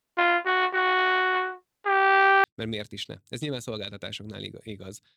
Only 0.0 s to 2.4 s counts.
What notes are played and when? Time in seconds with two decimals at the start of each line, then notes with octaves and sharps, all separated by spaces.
0.18 F4
0.46 F#4
0.74 F#4
1.86 G4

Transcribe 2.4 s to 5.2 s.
Mert miért is ne? Ez nyilván szolgáltatásoknál igaz.